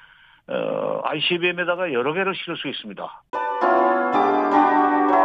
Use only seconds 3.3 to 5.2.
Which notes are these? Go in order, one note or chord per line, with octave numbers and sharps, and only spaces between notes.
B4 D5 A5
B3 C#4 E4 F4
D3 G#3 G4 D6
G3 D4 F#4 G4
F#3 E4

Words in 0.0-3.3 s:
어, ICBM에다가 여러 개를 실을 수 있습니다.